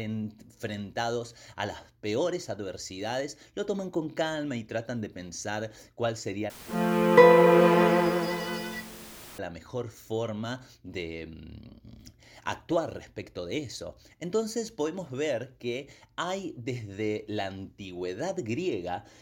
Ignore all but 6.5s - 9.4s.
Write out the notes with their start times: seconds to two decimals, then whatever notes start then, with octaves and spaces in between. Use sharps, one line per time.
6.71 F3 A3
7.17 B4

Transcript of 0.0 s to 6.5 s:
enfrentados a las peores adversidades, lo toman con calma y tratan de pensar cuál sería